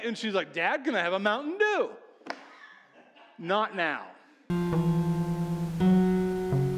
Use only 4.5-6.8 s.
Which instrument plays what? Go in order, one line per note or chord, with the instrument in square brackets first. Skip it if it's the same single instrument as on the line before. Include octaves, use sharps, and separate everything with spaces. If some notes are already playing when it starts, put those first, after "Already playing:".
Already playing: [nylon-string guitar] F3
[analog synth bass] E3
[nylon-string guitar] F#3
[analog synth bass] C#3